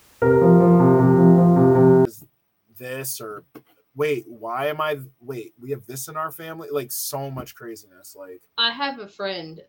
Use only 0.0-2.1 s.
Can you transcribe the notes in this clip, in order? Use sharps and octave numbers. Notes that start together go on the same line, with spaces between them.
C3 A#4
F3
F3
C3
C3
F3
F3
C3
C3